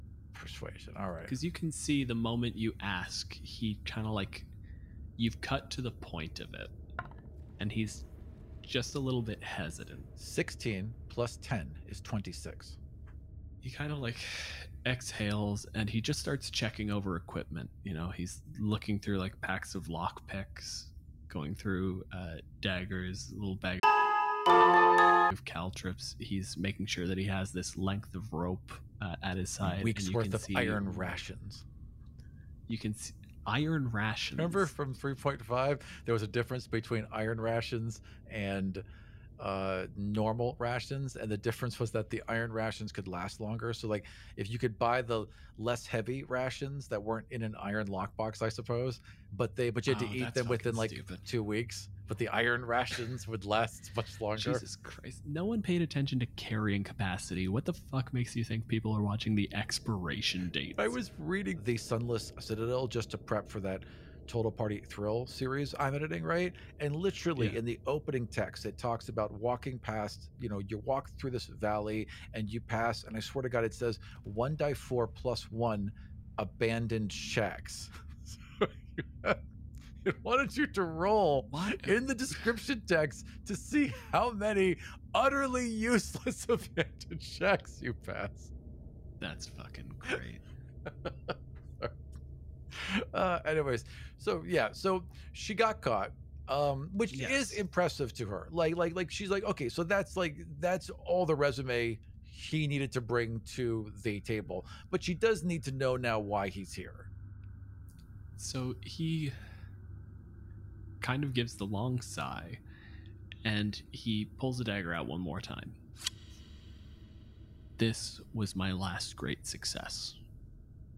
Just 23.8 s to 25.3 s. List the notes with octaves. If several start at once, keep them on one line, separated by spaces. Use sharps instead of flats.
G#4 A5 B5 G#6
F3 F4 A4 B5 D6
A5 D#6
G#5 D#6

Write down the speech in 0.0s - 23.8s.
Persuasion. All right. Because you can see the moment you ask, he kind of like you've cut to the point of it, and he's just a little bit hesitant. 16 plus 10 is 26. He kind of like exhales and he just starts checking over equipment. You know, he's looking through like packs of lockpicks, going through uh, daggers, little bag